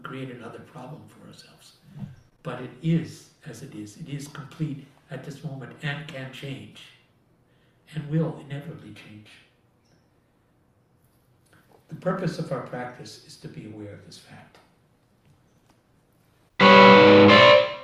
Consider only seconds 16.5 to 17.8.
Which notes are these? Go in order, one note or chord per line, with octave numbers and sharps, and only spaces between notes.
G3 B4 C#5
G#2
C5 D5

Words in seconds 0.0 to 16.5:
create another problem for ourselves. But it is as it is. It is complete at this moment and can change and will inevitably change. The purpose of our practice is to be aware of this fact.